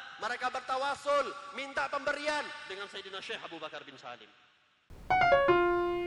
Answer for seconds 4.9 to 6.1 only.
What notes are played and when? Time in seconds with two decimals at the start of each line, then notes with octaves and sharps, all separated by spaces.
5.10 F#5
5.21 F5
5.32 C#5
5.48 F4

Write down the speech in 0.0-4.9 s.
mereka bertawasul, minta pemberian dengan Sayyidina Syekh Abu Bakar bin Salim.